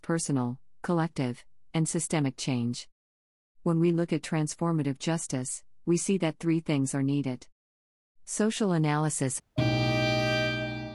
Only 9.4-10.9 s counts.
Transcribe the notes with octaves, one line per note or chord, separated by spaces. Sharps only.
B1 A2 G4 D#5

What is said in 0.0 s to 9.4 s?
personal, collective, and systemic change. When we look at transformative justice, we see that three things are needed social analysis